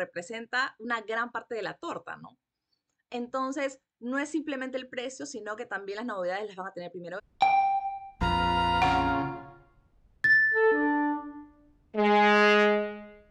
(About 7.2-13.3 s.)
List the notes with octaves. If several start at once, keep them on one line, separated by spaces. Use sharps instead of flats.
G5
A#1 F2 F4 B4 A#5
C#3 F4 F#5
A6
A4
D4
G#3